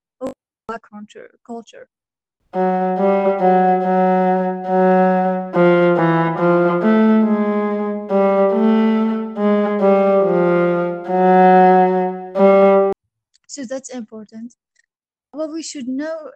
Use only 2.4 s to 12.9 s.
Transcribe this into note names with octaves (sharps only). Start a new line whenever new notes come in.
F#3
G3
F#3
F#3
F#3
F3
E3
F3
A3
G#3
G3
A3
G#3
G3
F3
F#3
G3